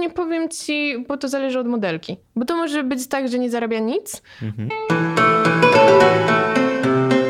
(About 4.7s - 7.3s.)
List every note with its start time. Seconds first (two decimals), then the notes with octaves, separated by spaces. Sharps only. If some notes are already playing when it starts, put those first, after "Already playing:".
Already playing: A4
4.90 E3
5.17 A3
5.45 E3
5.62 B4
5.72 A2 A4
5.88 G4
6.00 E3 F#4
6.28 A3
6.56 C4
6.83 C3
7.11 C4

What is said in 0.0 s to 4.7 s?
nie powiem ci, bo to zależy od modelki. Bo to może być tak, że nie zarabia nic, mhm.